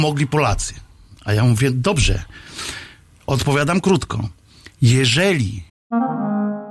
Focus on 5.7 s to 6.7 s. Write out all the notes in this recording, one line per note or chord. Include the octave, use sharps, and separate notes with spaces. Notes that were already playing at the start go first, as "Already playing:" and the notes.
A#3
C4
D#3
G#3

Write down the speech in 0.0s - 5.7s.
mogli Polacy. A ja mówię, dobrze. Odpowiadam krótko. Jeżeli